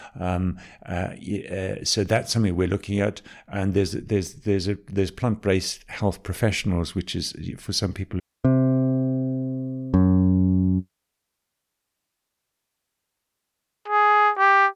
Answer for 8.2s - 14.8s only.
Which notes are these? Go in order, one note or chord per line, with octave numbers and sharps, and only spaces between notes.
C3
F#2
G#4
G4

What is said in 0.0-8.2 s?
Um, uh, uh, so that's something we're looking at. And there's there's there's a there's plant based health professionals, which is for some people